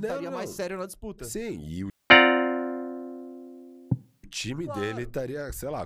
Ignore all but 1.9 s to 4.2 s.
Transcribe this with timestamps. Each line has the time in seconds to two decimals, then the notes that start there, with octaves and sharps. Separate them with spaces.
2.10 C4 F4 D5 F#5 A#5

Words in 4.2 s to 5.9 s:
time Claro. dele estaria, sei lá,